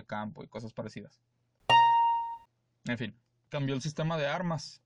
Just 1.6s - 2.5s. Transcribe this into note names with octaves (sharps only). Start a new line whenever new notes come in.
A#5